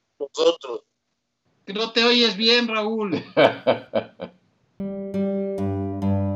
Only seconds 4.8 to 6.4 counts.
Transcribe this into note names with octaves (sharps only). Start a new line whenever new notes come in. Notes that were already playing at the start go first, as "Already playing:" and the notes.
Already playing: G3
G3
G2
G2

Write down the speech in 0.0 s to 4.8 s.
Nosotros. No te oyes bien, Raúl.